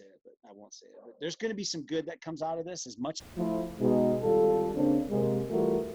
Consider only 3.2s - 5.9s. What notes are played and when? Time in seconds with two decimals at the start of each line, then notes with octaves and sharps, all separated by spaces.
3.37 F3 A3 E4
3.79 B2 G#3 D#4
4.22 G#1 G3 F4 A4
4.75 C#3 A#3 C4 D4
5.10 C3 G#3 A#3
5.50 E3 G3 A3 F4 F#4 A#4